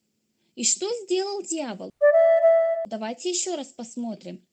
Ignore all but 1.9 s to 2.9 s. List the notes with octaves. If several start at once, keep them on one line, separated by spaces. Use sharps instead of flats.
D5
E5
E5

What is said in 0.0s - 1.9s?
И что сделал дьявол?